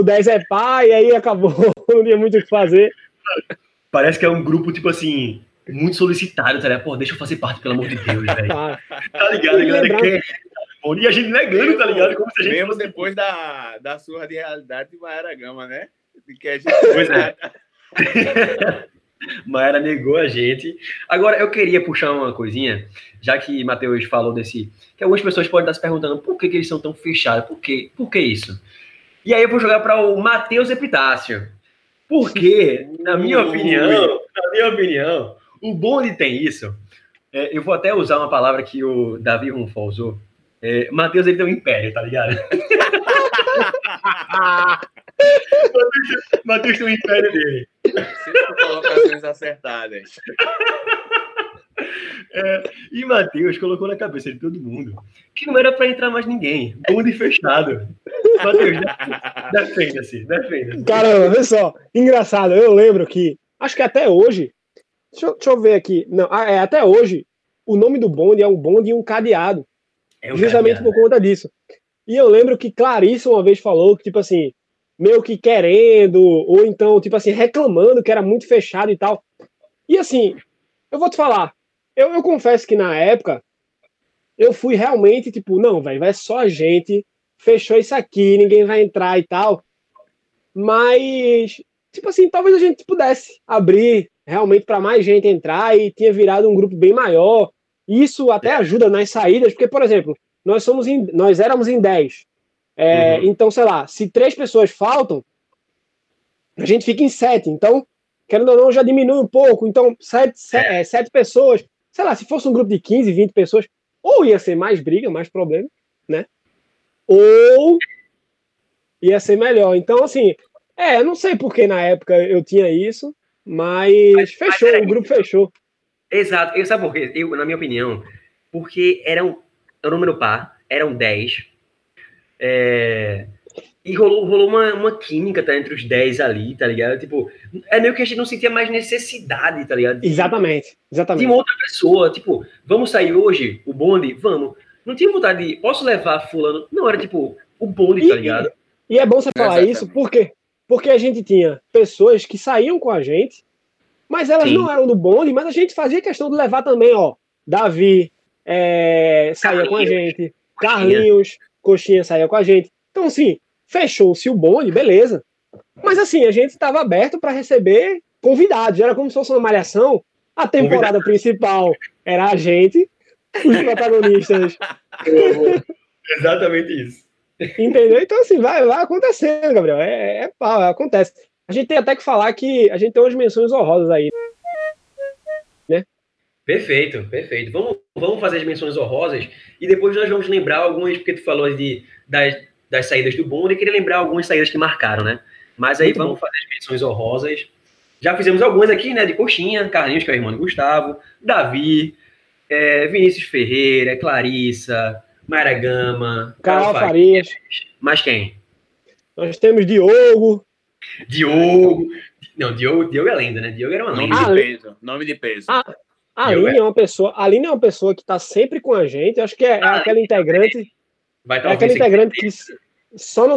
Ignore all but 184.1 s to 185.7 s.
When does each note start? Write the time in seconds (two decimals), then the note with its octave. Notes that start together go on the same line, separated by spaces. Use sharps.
184.11 A#4
184.45 F5
184.55 D#5
184.98 C#5
185.27 D#5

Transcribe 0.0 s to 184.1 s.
10 é pai, e aí acabou, não tinha muito o que fazer. Parece que é um grupo, tipo assim, muito solicitado, tá ligado? Pô, deixa eu fazer parte, pelo amor de Deus, velho. Tá ligado? A galera quer. E a gente negando, tá ligado? Como se a gente Mesmo depois da, da surra de realidade de Maera Gama, né? que a gente. Pois é. Maera negou a gente. Agora, eu queria puxar uma coisinha, já que Matheus falou desse. Que algumas pessoas podem estar se perguntando por que, que eles são tão fechados, por, quê? por que isso? E aí eu vou jogar para o Matheus Epitácio. Porque, na minha opinião, na minha opinião, o bonde tem isso. É, eu vou até usar uma palavra que o Davi Runfol usou. É, Matheus, ele tem um império, tá ligado? Matheus tem o império dele. Cinco colocações acertadas. É, e Matheus colocou na cabeça de todo mundo que não era para entrar mais ninguém. Bonde fechado. Matheus, defenda-se, defenda-se. Caramba, olha só. Engraçado, eu lembro que, acho que até hoje, deixa eu, deixa eu ver aqui, não, ah, é, até hoje, o nome do bonde é um bonde e um cadeado. É um justamente cadeado. por conta disso. E eu lembro que Clarice uma vez falou que, tipo assim, meio que querendo, ou então, tipo assim, reclamando que era muito fechado e tal. E assim, eu vou te falar, eu, eu confesso que na época, eu fui realmente, tipo, não, velho, vai só a gente, fechou isso aqui, ninguém vai entrar e tal. Mas, tipo assim, talvez a gente pudesse abrir realmente para mais gente entrar e tinha virado um grupo bem maior. Isso até ajuda nas saídas, porque, por exemplo, nós somos em, nós éramos em 10. É, uhum. Então, sei lá, se três pessoas faltam, a gente fica em sete. Então, querendo ou não, já diminui um pouco. Então, sete, sete, é, sete pessoas, sei lá, se fosse um grupo de 15, 20 pessoas, ou ia ser mais briga, mais problema, né? Ou ia ser melhor. Então, assim, é, não sei por que na época eu tinha isso, mas, mas fechou, mas o grupo fechou. Exato. Eu, sabe por quê? Eu, na minha opinião, porque eram, o número par, eram 10, é... E rolou, rolou uma, uma química tá, entre os 10 ali, tá ligado? Tipo, é meio que a gente não sentia mais necessidade, tá ligado? exatamente, exatamente. Uma outra pessoa, tipo, vamos sair hoje, o bonde? Vamos. Não tinha vontade de, posso levar fulano? Não, era tipo, o bonde, e, tá ligado? E, e é bom você falar exatamente. isso, por quê? Porque a gente tinha pessoas que saíam com a gente, mas elas Sim. não eram do bonde, mas a gente fazia questão de levar também, ó, Davi, é, saía com a gente, Carlinhos, Coxinha saía com a gente. Então, assim, fechou-se o bonde, beleza. Mas, assim, a gente estava aberto para receber convidados. Era como se fosse uma malhação. A temporada Convidado. principal era a gente, os protagonistas. Exatamente isso. Entendeu? Então, assim, vai, vai acontecendo, Gabriel. É, é pau, acontece. A gente tem até que falar que a gente tem umas menções honrosas aí,